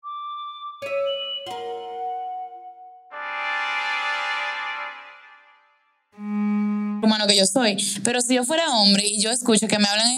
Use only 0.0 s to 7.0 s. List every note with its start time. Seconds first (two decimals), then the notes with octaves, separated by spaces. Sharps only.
0.04 D6
0.82 C#5 E5 D#7
1.05 F#7
1.46 F4 A#4 F#5
3.13 G3 C4 D4 G#4 D5
6.17 G#3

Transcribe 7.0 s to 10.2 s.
humano que yo soy. Pero si yo fuera hombre y yo escucho que me hablan